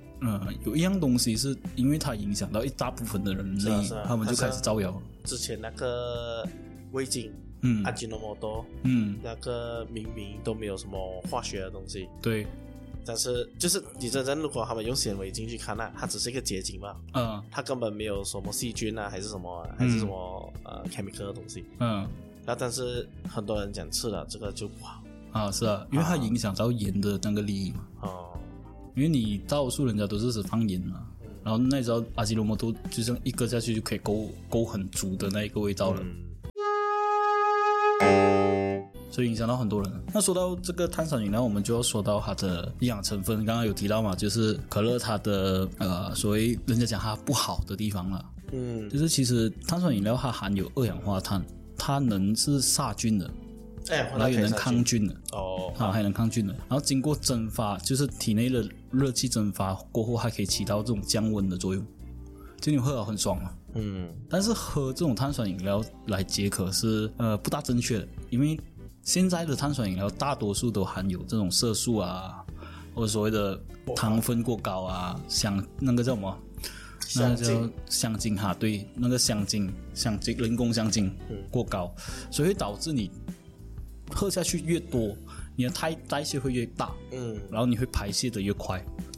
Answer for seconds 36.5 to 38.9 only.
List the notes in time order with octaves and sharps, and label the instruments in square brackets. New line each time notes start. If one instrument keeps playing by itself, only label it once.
[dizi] G#4
[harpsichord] G2